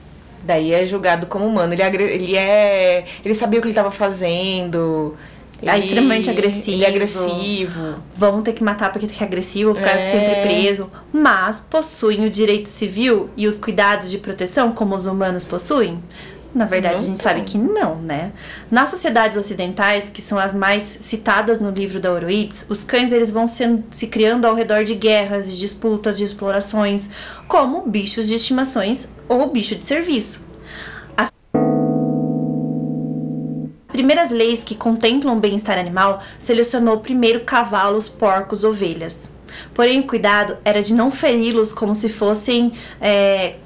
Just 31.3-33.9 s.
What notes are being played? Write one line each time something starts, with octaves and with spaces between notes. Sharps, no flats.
D#3 A3 B3 C4 D4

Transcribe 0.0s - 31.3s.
daí é julgado como humano. Ele, ele é. Ele sabia o que ele estava fazendo. É extremamente agressivo. Ele é agressivo. vão ter que matar porque é agressivo, ficar É. sempre preso, mas possuem o direito civil e os cuidados de proteção como os humanos possuem? Na verdade, Não a gente sabe que não, né? Nas sociedades ocidentais, que são as mais citadas no livro da Oroides, os cães eles vão sendo, se criando ao redor de guerras, de disputas, de explorações, como bichos de estimações ou bicho de serviço. As